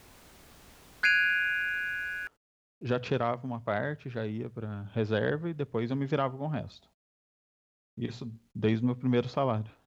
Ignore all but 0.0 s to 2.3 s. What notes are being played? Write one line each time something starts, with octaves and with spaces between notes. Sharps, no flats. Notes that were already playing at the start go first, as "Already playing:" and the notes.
F#6 G#6 C7 D7 D#7 F7